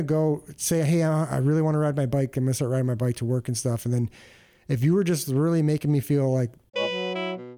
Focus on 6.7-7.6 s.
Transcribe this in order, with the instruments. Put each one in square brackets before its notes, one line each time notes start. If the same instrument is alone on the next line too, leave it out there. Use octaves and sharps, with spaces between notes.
[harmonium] A#2 G#3 C#5 [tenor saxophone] B4
[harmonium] F#3
[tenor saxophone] E4
B2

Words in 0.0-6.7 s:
go say hey I, I really want to ride my bike i'm going to start riding my bike to work and stuff and then if you were just really making me feel like